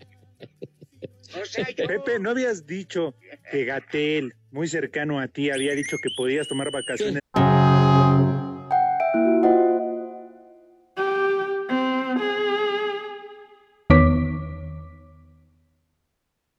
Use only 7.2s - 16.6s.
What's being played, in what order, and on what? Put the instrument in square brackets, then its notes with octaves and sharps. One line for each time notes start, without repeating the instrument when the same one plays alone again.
[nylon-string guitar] F#2 [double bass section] C#3 [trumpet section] C4 G#4
[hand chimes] F#5 G5
E5 G5 D7
A#3 E4 F#6
F4 F#4
F4 C5 D#5 F#5
[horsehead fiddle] G4
C4
G#4
[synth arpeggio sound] E2 D#3 B3 C#5 D6 B6